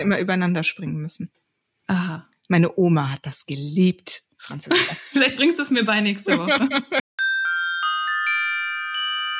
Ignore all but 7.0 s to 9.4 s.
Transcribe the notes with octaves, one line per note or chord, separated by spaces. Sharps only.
G6
F6
D#6
A6
D7
F#7